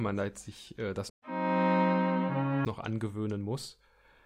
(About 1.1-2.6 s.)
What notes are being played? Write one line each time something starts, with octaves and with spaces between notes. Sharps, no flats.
F#3 C4 D#4
C#3 C#4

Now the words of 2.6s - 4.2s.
noch angewöhnen muss.